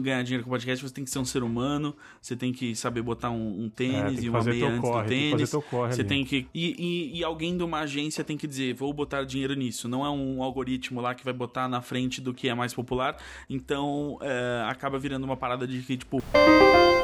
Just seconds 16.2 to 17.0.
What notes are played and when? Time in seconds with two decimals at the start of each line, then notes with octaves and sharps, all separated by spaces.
16.34 D4 C5
16.47 D#4
16.60 G4
16.74 F4